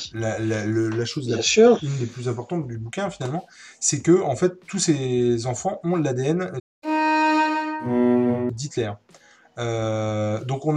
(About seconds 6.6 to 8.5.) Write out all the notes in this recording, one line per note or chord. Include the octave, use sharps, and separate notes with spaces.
D#4
B2